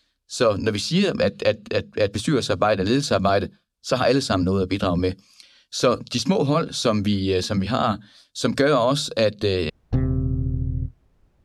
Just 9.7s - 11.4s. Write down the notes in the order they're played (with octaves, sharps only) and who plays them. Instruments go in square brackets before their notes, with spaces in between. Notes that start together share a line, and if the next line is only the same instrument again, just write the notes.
[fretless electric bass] D#1 C3